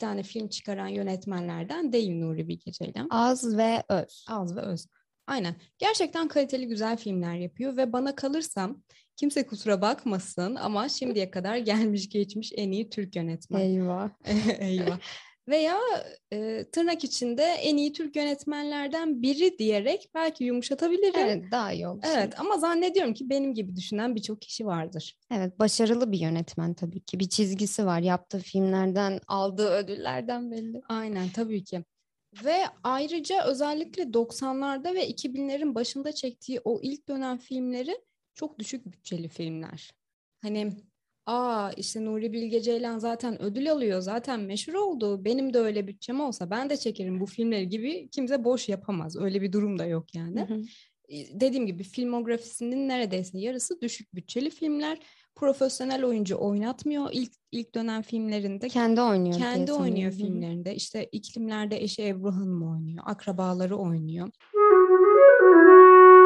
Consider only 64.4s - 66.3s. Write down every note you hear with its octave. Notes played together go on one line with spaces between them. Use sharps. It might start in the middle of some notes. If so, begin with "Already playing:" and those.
G#4
F#4
F#4
F#4
G#4
C#5
B4
F#4
E4
F#4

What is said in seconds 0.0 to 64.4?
tane film çıkaran yönetmenlerden değil Nuri Bilge Ceylan. Az ve öz. Az ve öz. Aynen. Gerçekten kaliteli güzel filmler yapıyor ve bana kalırsam kimse kusura bakmasın ama şimdiye kadar gelmiş geçmiş en iyi Türk yönetmen. Eyvah. Eyvah. Veya e, tırnak içinde en iyi Türk yönetmenlerden biri diyerek belki yumuşatabilirim. Evet. Evet daha iyi oldu. ama zannediyorum ki benim gibi düşünen birçok kişi vardır. Evet başarılı bir yönetmen tabii ki. Bir çizgisi var. Yaptığı filmlerden, aldığı ödüllerden belli. Aynen tabii ki. Ve ayrıca özellikle 90'larda ve 2000'lerin başında çektiği o ilk dönem filmleri çok düşük bütçeli filmler. Hani aa işte Nuri Bilge Ceylan zaten ödül alıyor, zaten meşhur oldu. Benim de öyle bütçem olsa ben de çekerim bu filmleri gibi kimse boş yapamaz. Öyle bir durum da yok yani. Hı hı. E, Dediğim gibi filmografisinin neredeyse yarısı düşük bütçeli filmler. Profesyonel oyuncu oynatmıyor ilk ilk dönem filmlerinde. Kendi oynuyor Kendi oynuyor filmlerinde. İşte iklimlerde eşi Ebru Hanım oynuyor. Akrabaları oynuyor.